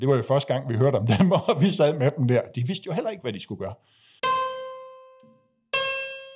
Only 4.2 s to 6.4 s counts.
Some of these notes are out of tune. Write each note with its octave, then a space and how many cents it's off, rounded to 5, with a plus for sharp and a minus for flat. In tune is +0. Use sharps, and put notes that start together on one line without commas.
C5 -10
C5 +45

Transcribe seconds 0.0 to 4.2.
Det var jo første gang, vi hørte om dem, og vi sad med dem der. De vidste jo heller ikke, hvad de skulle gøre.